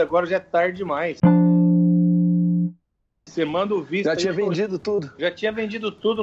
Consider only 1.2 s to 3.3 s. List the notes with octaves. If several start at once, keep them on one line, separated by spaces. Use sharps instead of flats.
F3 D4 A5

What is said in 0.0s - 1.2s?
agora já é tarde demais.